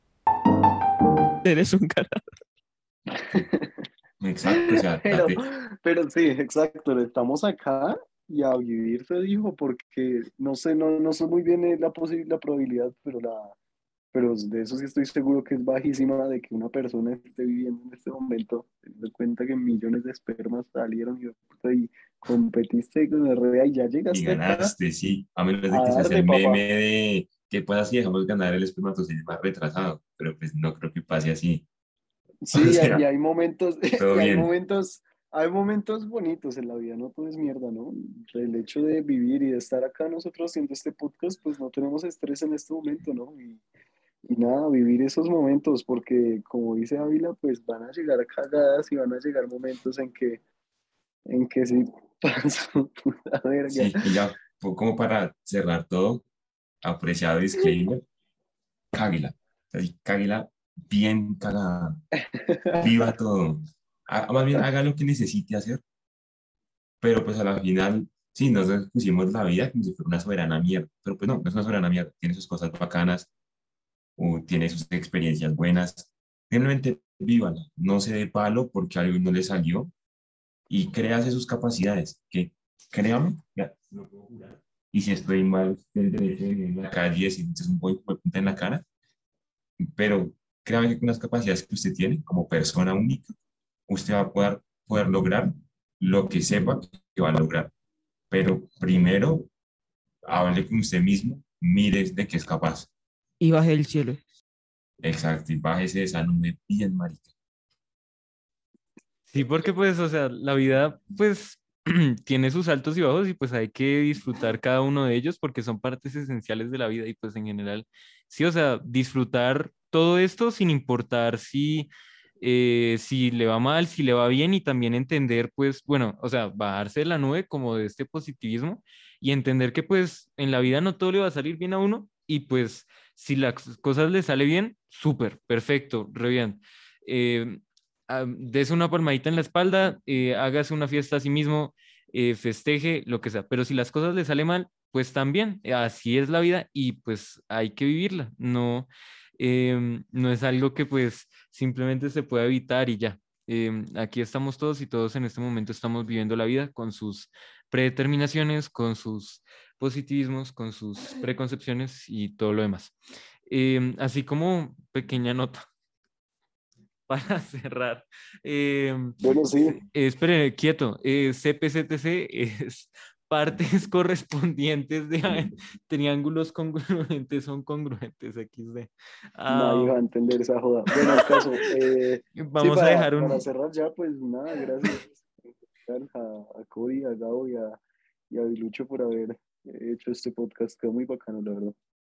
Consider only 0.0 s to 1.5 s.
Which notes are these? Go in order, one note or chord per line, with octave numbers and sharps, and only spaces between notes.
A5
G2 D#3 A3 C4 A#5
A5
G5
D#2 D3 G3 A#3 G5
G5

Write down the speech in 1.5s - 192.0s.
eres un cara. Exacto, o sea, Pero, sí, exacto, estamos acá y a vivir se dijo, porque no sé, no, no sé muy bien eh, la, la probabilidad, pero, la, pero de eso sí estoy seguro que es bajísima de que una persona esté viviendo en este momento, teniendo en cuenta que millones de espermas salieron y, y competiste con el REA y ya y llegaste acá. ganaste, sí. A menos de que seas darle, el papá. meme de que puedas y dejamos ganar el espermatozoide más retrasado. Pero pues no creo que pase así. Sí, O sea, y hay momentos, y hay bien. momentos, hay momentos bonitos en la vida, no todo es mierda, ¿no? El hecho de vivir y de estar acá nosotros haciendo este podcast, pues no tenemos estrés en este momento, ¿no? Y, y nada, vivir esos momentos, porque como dice Ávila, pues van a llegar cagadas y van a llegar momentos en que, en que sí pasó puta verga. Sí, ya, po- como para cerrar todo, apreciado disclaimer, sí, cáguela bien cagada. Viva todo. Ha- Más bien haga lo que necesite hacer. Pero pues a la final, sí, nos pusimos la vida como si fuera una soberana mierda. Pero pues no, no es una soberana mierda. Tiene sus cosas bacanas, o tiene sus experiencias buenas. Simplemente vívala. No se dé palo porque algo no le salió y créase sus capacidades. Que créame, ya, puedo. Y si estoy mal, el derecho en la calle "Este es un punta en la cara. Pero créame que con las capacidades que usted tiene como persona única, usted va a poder, poder lograr lo que sepa que va a lograr. Pero primero, hable con usted mismo, mire de qué es capaz. Y bajé el cielo. Exacto, y bájese de esa nube bien, marica. Sí, porque pues, o sea, la vida pues tiene sus altos y bajos y pues hay que disfrutar cada uno de ellos porque son partes esenciales de la vida y pues en general, sí, o sea, disfrutar todo esto sin importar si, eh, si le va mal, si le va bien y también entender pues, bueno, o sea, bajarse de la nube como de este positivismo y entender que pues en la vida no todo le va a salir bien a uno y pues si las cosas le sale bien, súper, perfecto, re bien. Eh, dese una palmadita en la espalda, eh, hágase una fiesta a sí mismo, eh, festeje, lo que sea. Pero si las cosas le salen mal, pues también, eh, así es la vida y pues hay que vivirla. No, em, no es algo que pues simplemente se pueda evitar y ya. Em, aquí estamos todos y todos en este momento estamos viviendo la vida con sus predeterminaciones, con sus positivismos, con sus preconcepciones y todo lo demás. Em, así como pequeña nota para cerrar. em, Bueno, sí, eh, espere, quieto. eh, CPCTC es partes correspondientes de triángulos congruentes son congruentes XD. Ah, nadie va a entender esa joda. Bueno, el caso, eh, vamos Sí, para, a dejar un... para cerrar ya, pues nada, gracias a, a Cody, a Gabo y a, y a Bilucho por haber hecho este podcast. Quedó muy bacano, la verdad.